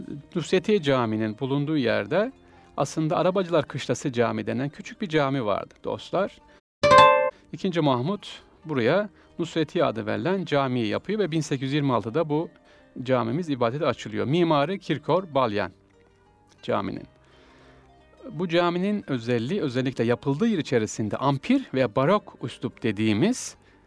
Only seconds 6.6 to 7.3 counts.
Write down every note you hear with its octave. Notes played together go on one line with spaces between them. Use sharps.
D5
C5
A5